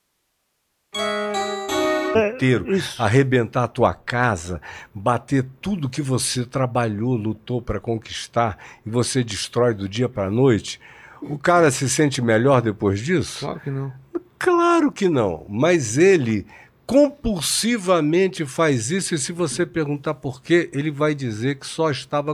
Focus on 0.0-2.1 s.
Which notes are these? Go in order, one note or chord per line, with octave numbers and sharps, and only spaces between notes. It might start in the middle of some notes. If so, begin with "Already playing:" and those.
G#3 E5 C#6
G4
C#4 D#4 F#4 D#5 A5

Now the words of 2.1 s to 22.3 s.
É, inteiro, isso. arrebentar a tua casa, bater tudo que você trabalhou, lutou para conquistar e você destrói do dia para noite. O cara se sente melhor depois disso? Claro que não. Claro que não, mas ele compulsivamente faz isso e se você perguntar por quê, ele vai dizer que só estava